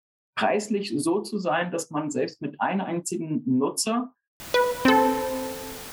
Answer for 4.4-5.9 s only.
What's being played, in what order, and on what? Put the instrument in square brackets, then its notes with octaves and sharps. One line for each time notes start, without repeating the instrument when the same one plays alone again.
[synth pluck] B4
C4 A4